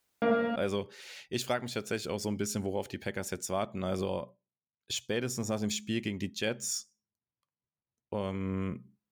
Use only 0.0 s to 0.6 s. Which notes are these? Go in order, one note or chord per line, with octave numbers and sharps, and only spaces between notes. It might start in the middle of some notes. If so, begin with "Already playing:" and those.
A#3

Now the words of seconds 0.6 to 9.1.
Also, ich frage mich tatsächlich auch so ein bisschen, worauf die Packers jetzt warten. Also, spätestens nach dem Spiel gegen die Jets, ähm,